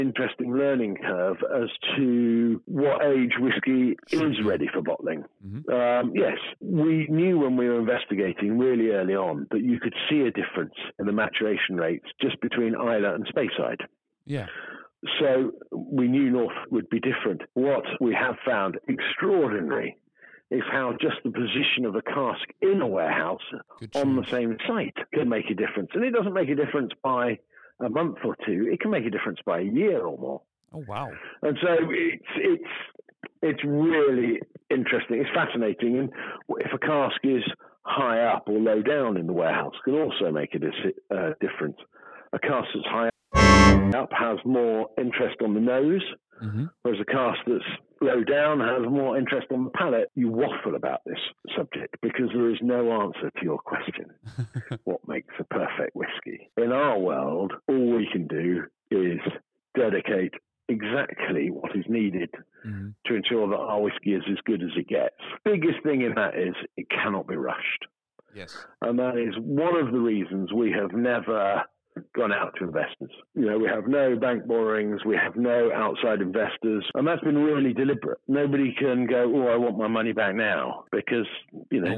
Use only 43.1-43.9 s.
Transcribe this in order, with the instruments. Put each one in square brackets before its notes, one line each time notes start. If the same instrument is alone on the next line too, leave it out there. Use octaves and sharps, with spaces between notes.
[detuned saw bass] C#2 [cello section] G2 [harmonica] A3 C5 C#5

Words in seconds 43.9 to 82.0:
up has more interest on the nose, mm-hmm. whereas a cask that's low down has more interest on the palate. You waffle about this subject because there is no answer to your question. what makes a perfect whiskey? In our world, all we can do is dedicate exactly what is needed mm-hmm. to ensure that our whiskey is as good as it gets. Biggest thing in that is it cannot be rushed. Yes. And that is one of the reasons we have never gone out to investors. You know, we have no bank borrowings, we have no outside investors, and that's been really deliberate. Nobody can go, "Oh, I want my money back now," because you know